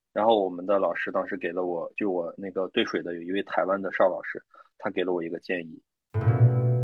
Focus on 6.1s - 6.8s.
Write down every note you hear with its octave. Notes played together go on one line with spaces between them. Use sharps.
A2
A#2
B2